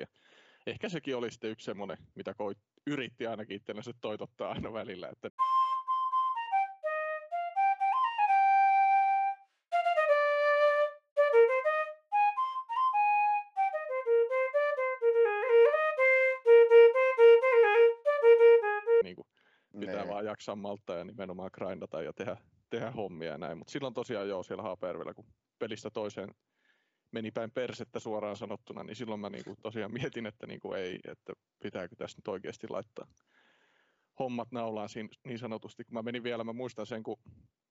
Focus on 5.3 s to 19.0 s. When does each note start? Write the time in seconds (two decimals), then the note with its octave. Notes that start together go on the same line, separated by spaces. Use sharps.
5.39 C6
5.87 C6
6.11 C6
6.35 A#5
6.51 G5
6.83 D#5
7.31 F5
7.55 G5
7.79 G5
7.92 C6
8.04 A#5
8.18 G#5
8.27 G5
9.72 F5
9.84 F5
9.96 D#5
10.08 D5
11.16 D5
11.32 A#4
11.47 C5
11.64 D#5
12.12 G#5
12.36 C6
12.69 A#5
12.76 C6
12.92 G#5
13.56 G5
13.72 D#5
13.88 C5
14.05 A#4
14.29 C5
14.53 D5
14.77 C5
15.01 A#4
15.13 A#4
15.25 G#4
15.42 C5
15.49 A#4
15.65 D5
15.73 D#5
15.97 C5
16.45 A#4
16.69 A#4
16.93 C5
17.17 A#4
17.41 C5
17.52 A#4
17.63 G#4
17.74 A#4
18.05 D5
18.21 A#4
18.38 A#4
18.61 G#4
18.85 A#4